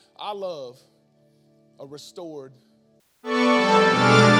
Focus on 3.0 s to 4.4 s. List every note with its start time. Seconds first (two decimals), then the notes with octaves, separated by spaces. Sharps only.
3.23 B3 A4 D5 C#6
3.53 F2 G3 A4
3.89 B2 G#3 D4 D6 F6 A6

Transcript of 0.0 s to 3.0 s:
I love a restored